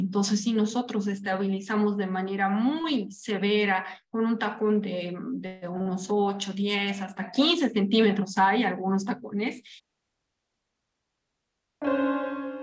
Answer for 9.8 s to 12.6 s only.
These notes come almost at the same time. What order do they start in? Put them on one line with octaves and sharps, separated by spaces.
D4 C#4 C5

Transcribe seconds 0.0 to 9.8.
Entonces, si nosotros estabilizamos de manera muy severa con un tacón de, unos 8, 10, hasta 15 centímetros, hay algunos tacones,